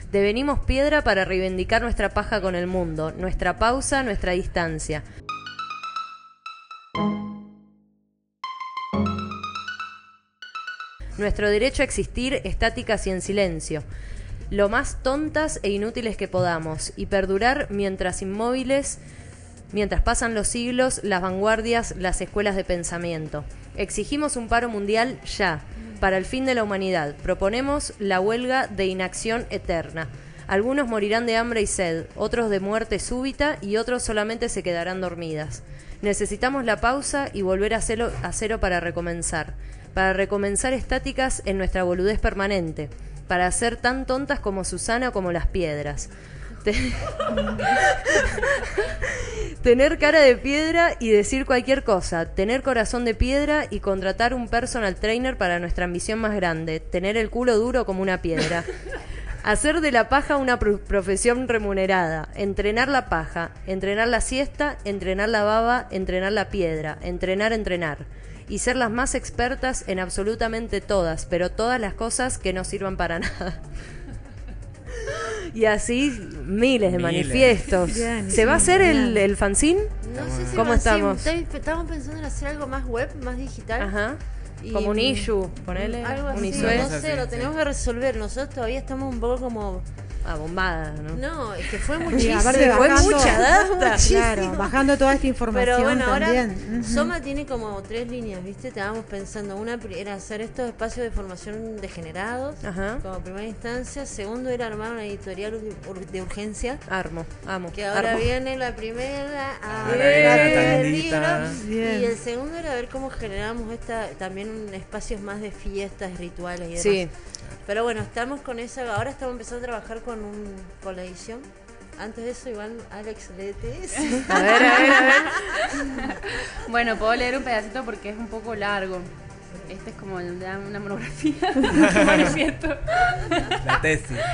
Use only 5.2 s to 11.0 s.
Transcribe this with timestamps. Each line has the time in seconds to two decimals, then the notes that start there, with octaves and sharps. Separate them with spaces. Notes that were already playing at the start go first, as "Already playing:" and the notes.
Already playing: G#1 G#2
5.29 D#6
5.46 F#6
5.59 E6
5.70 D#6
5.83 E6
5.96 E6
6.46 E6
6.71 E6
6.95 G#1 G#2 E3 G#3 C6
8.44 C6
8.60 C6
8.77 C6
8.93 G#1 F#2 C#3 G#3 C#6
9.06 E6
9.18 E6
9.31 D#6
9.43 D#6
9.55 E6
9.68 F#6
9.80 E6
10.42 F#6
10.55 E6
10.67 F#6
10.80 E6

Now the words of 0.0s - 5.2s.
Devenimos piedra para reivindicar nuestra paja con el mundo, nuestra pausa, nuestra distancia,